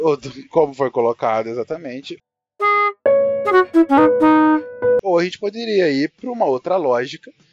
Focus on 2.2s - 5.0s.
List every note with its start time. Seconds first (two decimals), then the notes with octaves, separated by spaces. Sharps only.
2.60 G#4
3.06 C#5
3.45 G#4
3.52 F#4
3.74 E4
3.89 C#4
3.97 D#4 B4
4.20 D#4
4.82 B4